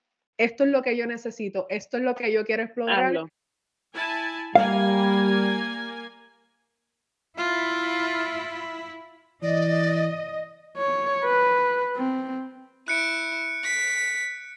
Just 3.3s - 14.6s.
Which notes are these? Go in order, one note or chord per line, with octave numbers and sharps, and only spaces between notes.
E4 G#5 A5
G3 A#3 F5 G#5
E4 F4
E3 D5 D#5
C#5
B4
C4
E4 F#6 C#7 D7
B6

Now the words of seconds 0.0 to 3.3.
esto es lo que yo necesito, esto es lo que yo quiero explorar,